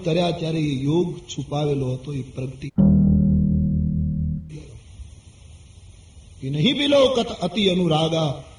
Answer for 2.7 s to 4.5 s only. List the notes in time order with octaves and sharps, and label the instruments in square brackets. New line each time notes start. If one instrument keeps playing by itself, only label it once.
[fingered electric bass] E1 D#2 G3